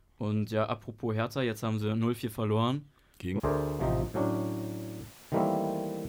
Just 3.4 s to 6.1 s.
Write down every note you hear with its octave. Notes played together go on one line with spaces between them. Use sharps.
D2 A3 G#4 A#4 C5 D5
A1 C3 F3 D#4
A2 F#3 C#4 D4
D#3 E3 G3 A3 A#3 C4